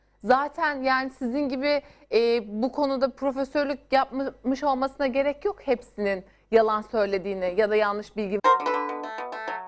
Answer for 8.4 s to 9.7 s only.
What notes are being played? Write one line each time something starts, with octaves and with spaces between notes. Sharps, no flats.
F#3 A#4 C5
D3
A4 B4
D3
B2
A3
B2
A3
F#3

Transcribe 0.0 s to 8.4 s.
zaten yani sizin gibi e, bu konuda profesörlük yapmış olmasına gerek yok hepsinin yalan söylediğini ya da yanlış bilgi